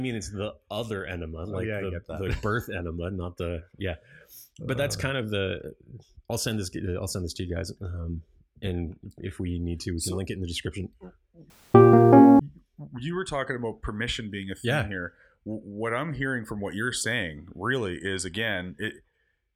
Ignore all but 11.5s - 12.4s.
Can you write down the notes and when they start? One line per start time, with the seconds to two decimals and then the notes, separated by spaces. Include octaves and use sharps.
11.74 A#2 G4
11.93 A#3
12.13 C#4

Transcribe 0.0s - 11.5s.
mean, it's the other enema, like yeah, the, the birth enema, not the yeah. But that's Uh. kind of the. I'll send this. I'll send this to you guys, um, and if we need to, we can So- link it in the description.